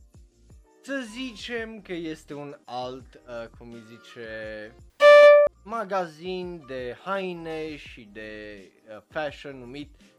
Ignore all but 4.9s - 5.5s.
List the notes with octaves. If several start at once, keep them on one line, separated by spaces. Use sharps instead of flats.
D5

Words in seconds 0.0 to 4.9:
să zicem că este un alt, uh, cum îi zice,